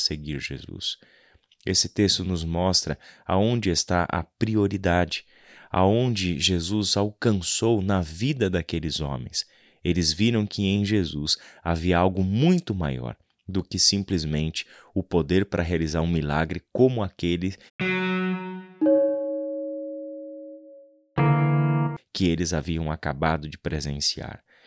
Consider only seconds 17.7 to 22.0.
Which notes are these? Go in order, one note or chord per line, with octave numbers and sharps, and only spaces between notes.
F#3
D#4 C#5
D3 E3 A#3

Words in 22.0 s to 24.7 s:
que eles haviam acabado de presenciar.